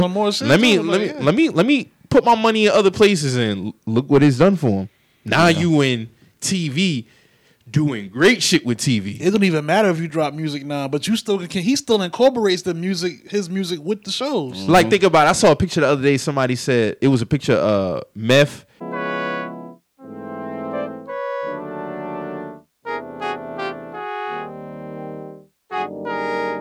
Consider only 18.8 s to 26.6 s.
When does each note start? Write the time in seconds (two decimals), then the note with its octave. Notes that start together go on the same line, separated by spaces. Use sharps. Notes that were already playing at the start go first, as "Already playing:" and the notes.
Already playing: C#3 F3 G#3 B3 E4
18.94 B4 C#5
20.00 G#2 E3 A3 C4
20.72 C5 D5
21.08 B4 C#5
21.43 D#2 D3 F#3 A3 D4
22.86 E2 C3 E3 A3 D4 G#4 A#4
23.22 F#4 G#4
23.58 F4 G4
23.93 F#4 G#4
24.29 D#2 D#3 G3 C4
25.71 F#2 D3 G3 A#3 D#4 F#4 G#4
26.07 G#4 A#4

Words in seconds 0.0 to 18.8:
some more shit let me let like, me yeah. let me let me put my money in other places and look what it's done for him now you in tv doing great shit with TV. It don't even matter if you drop music now, but you still can. He still incorporates the music, his music, with the shows. Like think about it. I saw a picture the other day. Somebody said it was a picture of uh, Meth,